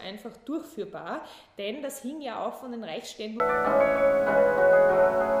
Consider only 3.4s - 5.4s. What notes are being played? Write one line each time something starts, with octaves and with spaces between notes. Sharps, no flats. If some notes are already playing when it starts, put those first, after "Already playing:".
Already playing: E3 A3 D4 E5 F#5
D5
G#2 G#3 C#4 E4 D5
C#5
C#5
C#3 E3 G#3 C#4 B4
F#4
G#4
A2 F#3 A3 F#4
G#4